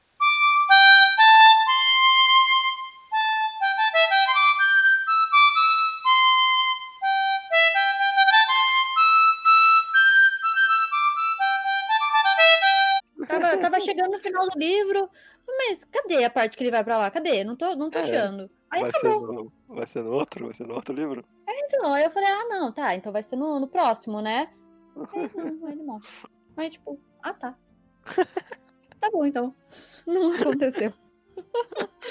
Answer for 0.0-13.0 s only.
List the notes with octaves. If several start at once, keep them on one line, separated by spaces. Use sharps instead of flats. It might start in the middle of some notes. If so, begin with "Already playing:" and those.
D6
G5
A5
C6
A5
G5
A5
E5
G5
C6
D6
G6
E6
D6
E6
C6
G5
E5
G5
G5
G5
G5
A5
C6
E6
E6
G6
E6
G6
E6
D6
E6
G5
G5
A5
D6
A5
G5
E5
G5